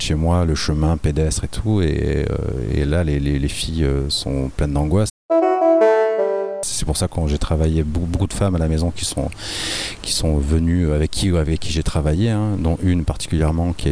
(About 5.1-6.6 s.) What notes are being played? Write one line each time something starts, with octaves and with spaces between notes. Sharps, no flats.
E4
F#4
E4
A3
G3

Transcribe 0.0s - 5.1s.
chez moi, le chemin pédestre et tout. Et, là les, les- les filles sont pleines d'angoisse.